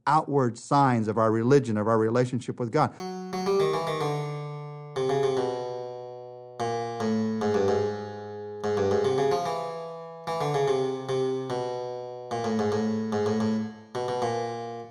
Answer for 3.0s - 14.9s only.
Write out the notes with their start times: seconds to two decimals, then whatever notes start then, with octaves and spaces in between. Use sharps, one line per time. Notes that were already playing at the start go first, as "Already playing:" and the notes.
Already playing: F#3
3.33 F#3
3.46 G3
3.60 D#3
3.74 E3
3.87 D#3
4.01 D3
4.96 C3
5.09 C#3
5.23 C3
5.37 B2
6.60 A#2
7.00 A2
7.42 G#2
7.54 G2
7.68 G#2
8.64 G#2
8.77 G2
8.91 G#2
9.05 C3
9.18 C#3
9.32 F3
9.46 E3
10.27 E3
10.41 D3
10.54 C#3
10.68 C3
11.09 C3
11.50 B2
12.31 A#2
12.44 A2
12.59 G#2
12.72 A2
13.13 G#2
13.26 A2
13.40 A2
13.95 B2
14.08 B2
14.22 A#2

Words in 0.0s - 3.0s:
outward signs of our religion, of our relationship with God.